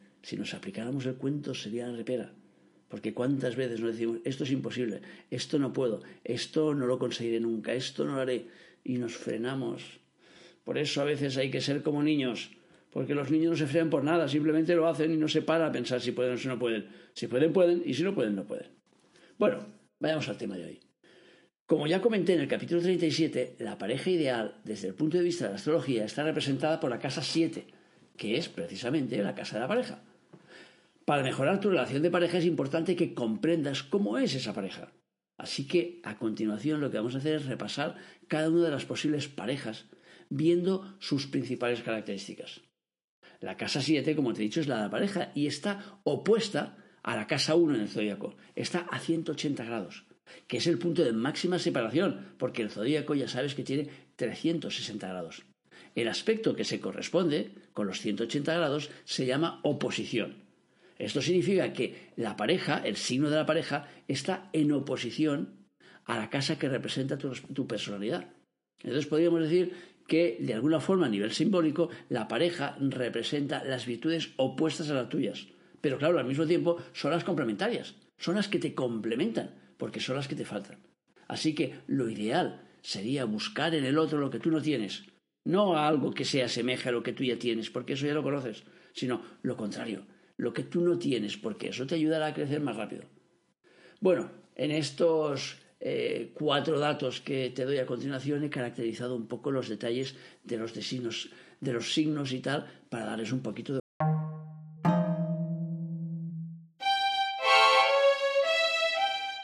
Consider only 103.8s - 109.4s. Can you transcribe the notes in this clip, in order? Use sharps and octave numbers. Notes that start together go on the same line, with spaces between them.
D#3
E3 F3 D#4 D#5
G5
A4 C5 E5 G5 C#6 F6
C#5
E5
G5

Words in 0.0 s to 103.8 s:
Si nos aplicáramos el cuento sería la repera. Porque cuántas veces nos decimos, esto es imposible, esto no puedo, esto no lo conseguiré nunca, esto no lo haré, y nos frenamos. Por eso a veces hay que ser como niños, porque los niños no se frenan por nada, simplemente lo hacen y no se para a pensar si pueden o si no pueden. Si pueden, pueden, y si no pueden, no pueden. Bueno, vayamos al tema de hoy. Como ya comenté en el capítulo 37, la pareja ideal, desde el punto de vista de la astrología, está representada por la casa 7, que es precisamente la casa de la pareja. Para mejorar tu relación de pareja es importante que comprendas cómo es esa pareja. Así que a continuación lo que vamos a hacer es repasar cada una de las posibles parejas viendo sus principales características. La casa 7, como te he dicho, es la de la pareja y está opuesta a la casa 1 en el zodíaco. Está a 180 grados, que es el punto de máxima separación, porque el zodíaco ya sabes que tiene 360 grados. El aspecto que se corresponde con los 180 grados se llama oposición. Esto significa que la pareja, el signo de la pareja, está en oposición a la casa que representa tu, personalidad. Entonces podríamos decir que, de alguna forma, a nivel simbólico, la pareja representa las virtudes opuestas a las tuyas. Pero claro, al mismo tiempo son las complementarias, son las que te complementan, porque son las que te faltan. Así que lo ideal sería buscar en el otro lo que tú no tienes, no algo que se asemeje a lo que tú ya tienes, porque eso ya lo conoces, sino lo contrario, lo que tú no tienes, porque eso te ayudará a crecer más rápido. Bueno, en estos eh, cuatro datos que te doy a continuación he caracterizado un poco los detalles de los, signos, de los signos y tal para darles un poquito de